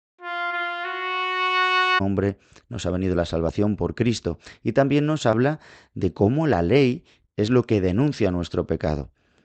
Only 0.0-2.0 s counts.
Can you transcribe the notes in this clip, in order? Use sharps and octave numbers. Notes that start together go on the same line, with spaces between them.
F4
F4
F#4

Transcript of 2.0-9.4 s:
hombre nos ha venido la salvación por Cristo. Y también nos habla de cómo la ley es lo que denuncia nuestro pecado.